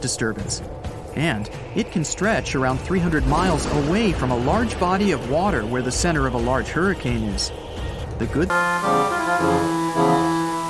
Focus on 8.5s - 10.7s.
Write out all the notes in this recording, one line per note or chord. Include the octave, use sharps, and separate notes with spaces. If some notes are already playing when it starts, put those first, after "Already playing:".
Already playing: F3 F4
E2 C#3 F3 G3 G4
F4
E4
F3 F4
F2 C#3 E3 F3 E4
E2 C#3 E3 F3 E4
E3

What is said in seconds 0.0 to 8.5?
disturbance, and it can stretch around 300 miles away from a large body of water where the center of a large hurricane is. The good